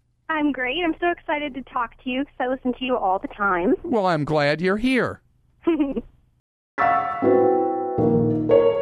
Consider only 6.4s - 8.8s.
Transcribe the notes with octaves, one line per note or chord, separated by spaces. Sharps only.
F5 F#5 C#6 E6 A6 B6
C4 E4 F#4 B4
A#1 D#3 A#3
A#4 C#5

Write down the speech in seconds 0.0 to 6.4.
I'm great. I'm so excited to talk to you because I listen to you all the time. Well, I'm glad you're here. well,